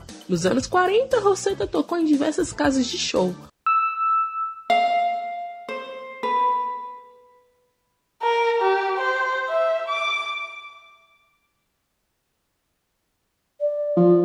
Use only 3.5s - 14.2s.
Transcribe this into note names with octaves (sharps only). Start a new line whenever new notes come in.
E6
F5
C5
B4
A#4
G4
C5
E5
D6
D5
F3